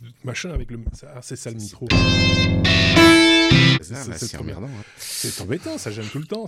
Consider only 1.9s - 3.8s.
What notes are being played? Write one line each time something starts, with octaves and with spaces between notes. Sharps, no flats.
D#1 F2 G#2 C5
F#4 E5
E4 A4
C3 E3 F3 G3 B4